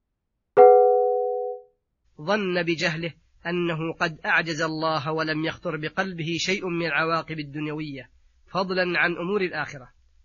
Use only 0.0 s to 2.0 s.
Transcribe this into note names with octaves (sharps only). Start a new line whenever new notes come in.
G#4 B4 F#5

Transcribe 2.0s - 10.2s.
ظن بجهله أنه قد أعجز الله ولم يخطر بقلبه شيء من العواقب الدنيوية فضلا عن أمور الآخرة.